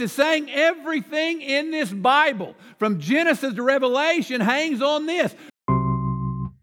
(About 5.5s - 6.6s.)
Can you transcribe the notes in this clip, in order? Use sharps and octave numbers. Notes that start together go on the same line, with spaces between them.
C2 C3 F#3 C6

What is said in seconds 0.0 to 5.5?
is saying everything in this Bible, from Genesis to Revelation, hangs on this.